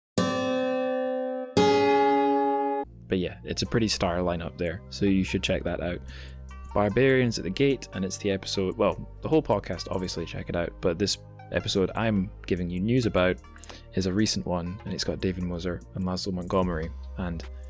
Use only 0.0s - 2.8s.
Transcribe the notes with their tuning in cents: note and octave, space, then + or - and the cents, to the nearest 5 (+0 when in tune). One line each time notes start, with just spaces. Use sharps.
C4 -30 D5 -20
C#4 +35 G#4 +0